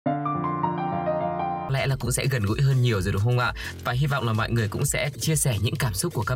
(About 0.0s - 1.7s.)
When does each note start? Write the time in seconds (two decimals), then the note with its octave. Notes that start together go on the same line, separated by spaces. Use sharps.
0.06 D3 F5
0.25 D6
0.35 F2
0.44 C6
0.63 F2 A#5
0.78 G5
0.92 F2 F5
1.06 D#5
1.21 F2 F5
1.39 G5